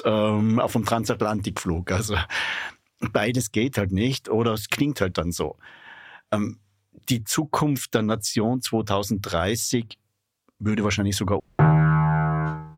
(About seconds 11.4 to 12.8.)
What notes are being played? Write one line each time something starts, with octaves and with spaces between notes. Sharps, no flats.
D#2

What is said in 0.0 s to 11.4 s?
ähm, auf dem Transatlantikflug. Also beides geht halt nicht oder es klingt halt dann so. Ähm, die Zukunft der Nation 2030 würde wahrscheinlich sogar